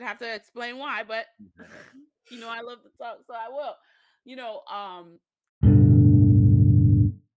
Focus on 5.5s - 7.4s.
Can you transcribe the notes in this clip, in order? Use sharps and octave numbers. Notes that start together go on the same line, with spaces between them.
D1 G2 B2 D3